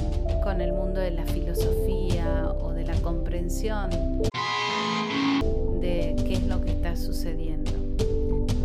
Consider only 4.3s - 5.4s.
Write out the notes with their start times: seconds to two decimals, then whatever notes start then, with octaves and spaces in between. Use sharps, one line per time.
4.35 B2 G#4 B5 C6
4.70 A3 B3
5.10 D#2 A2 C#4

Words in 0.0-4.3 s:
con el mundo de la filosofía o de la comprensión